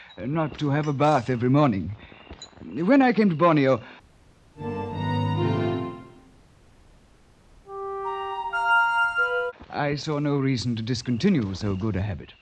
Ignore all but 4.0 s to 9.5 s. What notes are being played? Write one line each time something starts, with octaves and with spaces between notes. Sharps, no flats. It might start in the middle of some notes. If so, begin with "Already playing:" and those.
G1 D3 A#3 A5
G#1 F#2 B3 A#5
A#1 C3 A3 C4 F4
G4
A#5
F5 A#5 F6
B4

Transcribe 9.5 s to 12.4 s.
I saw no reason to discontinue so good a habit.